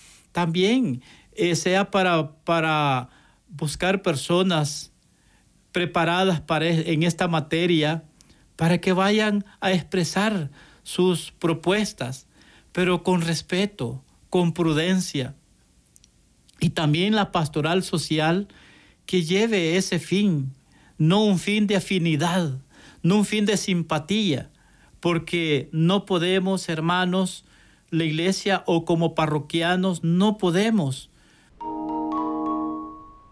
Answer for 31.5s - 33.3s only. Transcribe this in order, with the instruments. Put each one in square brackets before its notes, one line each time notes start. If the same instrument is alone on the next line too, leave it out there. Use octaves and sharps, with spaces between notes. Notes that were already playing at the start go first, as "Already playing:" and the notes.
[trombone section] D#3 A#3 D#4 G#4 [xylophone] A#5
[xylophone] A#5
C#6
B5
C#6